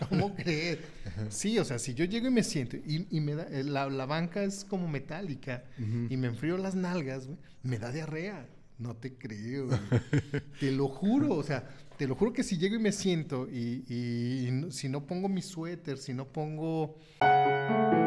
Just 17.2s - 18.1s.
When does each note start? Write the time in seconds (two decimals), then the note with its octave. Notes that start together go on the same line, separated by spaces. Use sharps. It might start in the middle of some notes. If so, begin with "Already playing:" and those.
17.21 C#3 F#5
17.45 C#3
17.69 A3
17.92 E3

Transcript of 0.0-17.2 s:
¿cómo crees? Sí, o sea, si yo llego y me siento y, y me da, la, la, banca es como metálica y me enfrío las nalgas, me da diarrea. No te creo. te lo juro, o sea, te lo juro que si llego y me siento y, si no pongo mi suéter, si no pongo